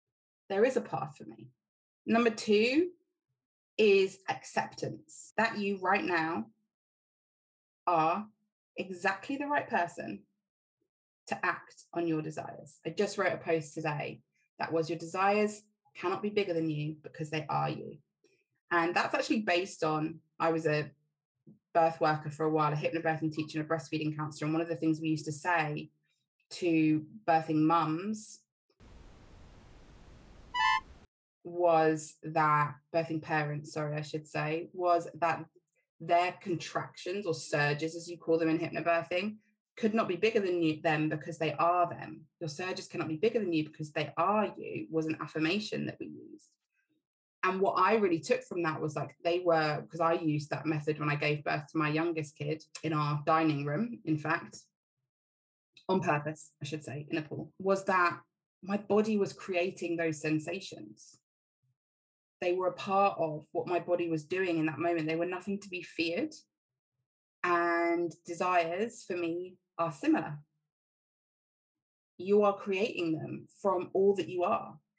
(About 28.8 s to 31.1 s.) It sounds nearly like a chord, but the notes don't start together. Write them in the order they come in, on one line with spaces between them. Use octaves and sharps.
B5 A5 C6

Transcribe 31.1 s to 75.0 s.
was that birthing parents, sorry, I should say, was that their contractions or surges, as you call them in hypnobirthing, could not be bigger than you, them because they are them. Your surges cannot be bigger than you because they are you, was an affirmation that we used. And what I really took from that was like they were, because I used that method when I gave birth to my youngest kid in our dining room, in fact, on purpose, I should say, in a pool, was that my body was creating those sensations they were a part of what my body was doing in that moment. They were nothing to be feared. And desires for me are similar. You are creating them from all that you are.